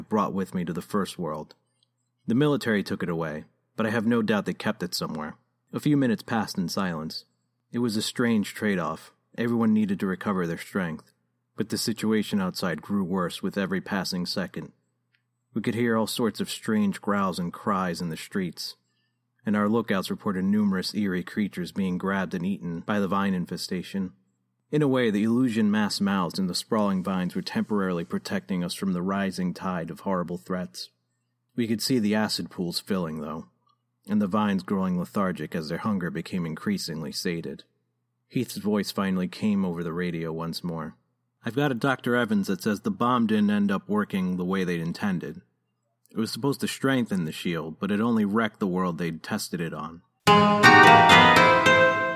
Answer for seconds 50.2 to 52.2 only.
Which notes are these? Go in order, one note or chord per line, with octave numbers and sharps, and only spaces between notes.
G#3
D#4 F#4 G4 A#5
A#3 B4
B3 B4 D#5 F5
E4 C5
C5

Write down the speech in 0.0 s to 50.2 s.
I brought with me to the First World. The military took it away, but I have no doubt they kept it somewhere. A few minutes passed in silence. It was a strange trade off. Everyone needed to recover their strength, but the situation outside grew worse with every passing second. We could hear all sorts of strange growls and cries in the streets, and our lookouts reported numerous eerie creatures being grabbed and eaten by the vine infestation. In a way, the illusion mass mouths and the sprawling vines were temporarily protecting us from the rising tide of horrible threats. We could see the acid pools filling, though, and the vines growing lethargic as their hunger became increasingly sated. Heath's voice finally came over the radio once more. I've got a Dr. Evans that says the bomb didn't end up working the way they'd intended. It was supposed to strengthen the shield, but it only wrecked the world they'd tested it on.